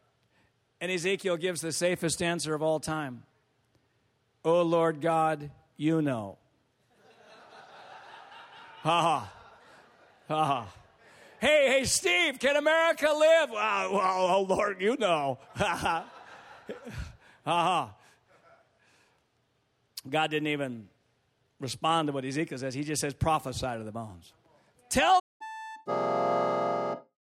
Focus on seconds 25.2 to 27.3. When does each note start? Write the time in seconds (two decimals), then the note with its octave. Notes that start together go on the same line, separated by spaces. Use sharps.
25.41 A5
25.88 C3 F3 G3 A#3 G#4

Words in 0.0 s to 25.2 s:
And Ezekiel gives the safest answer of all time Oh Lord God, you know. Ha ha. Ha ha. Hey, hey, Steve, can America live? Oh, oh, oh Lord, you know. Ha. Ha ha. God didn't even respond to what Ezekiel says. He just says, prophesy to the bones. Tell